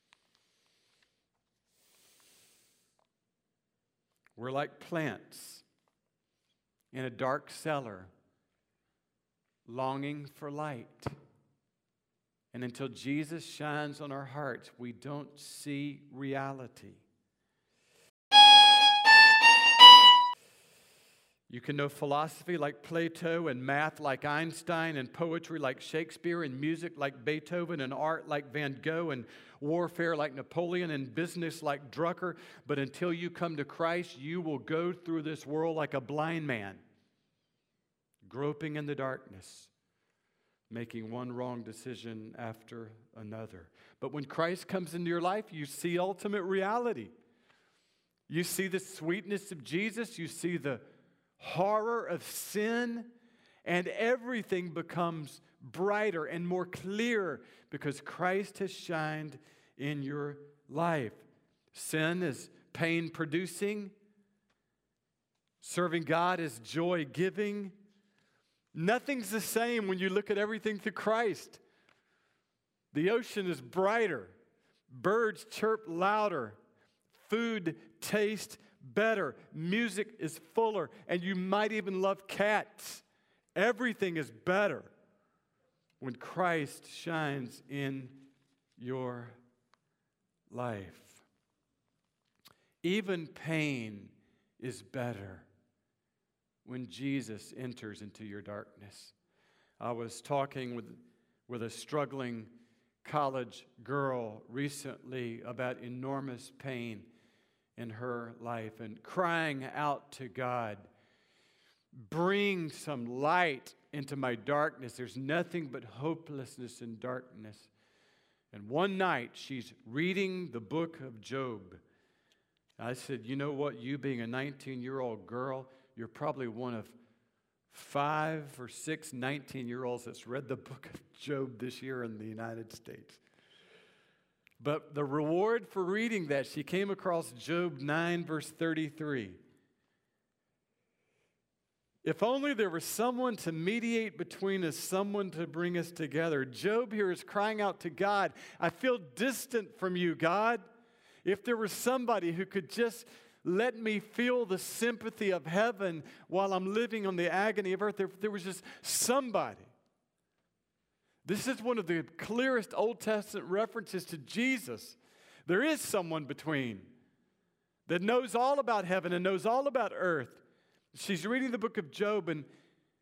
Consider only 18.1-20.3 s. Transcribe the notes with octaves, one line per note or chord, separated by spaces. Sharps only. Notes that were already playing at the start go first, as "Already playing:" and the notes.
G#5
A5
A#5
B5